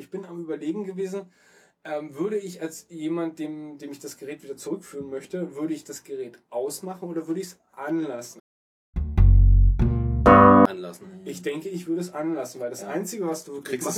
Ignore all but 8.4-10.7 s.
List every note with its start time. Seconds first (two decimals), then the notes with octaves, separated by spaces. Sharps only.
8.96 D2
9.17 F#1
9.79 C#2 A#2
10.26 G2 D3 B3 C#5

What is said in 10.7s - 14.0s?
Anlassen. Ich denke, ich würde es anlassen, weil das Einzige, was du Du kriegst es machen